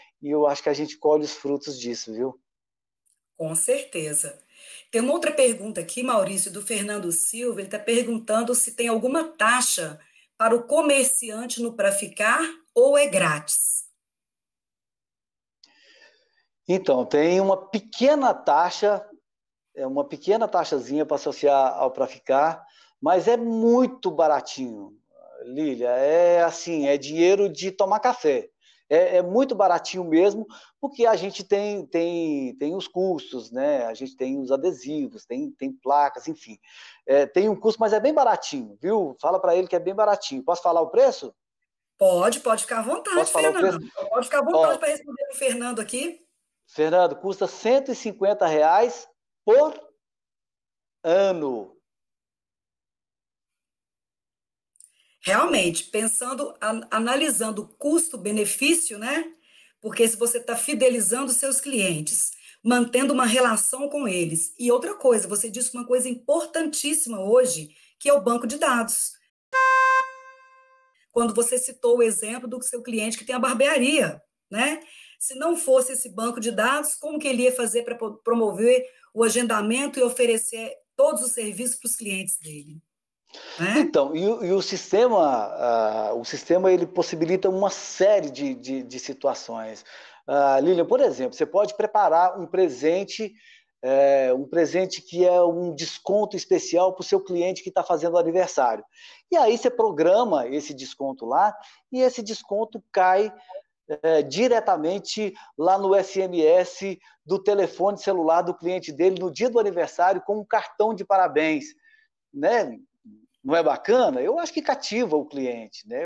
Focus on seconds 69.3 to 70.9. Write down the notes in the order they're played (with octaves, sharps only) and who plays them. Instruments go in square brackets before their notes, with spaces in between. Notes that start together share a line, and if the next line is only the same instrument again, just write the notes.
[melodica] C5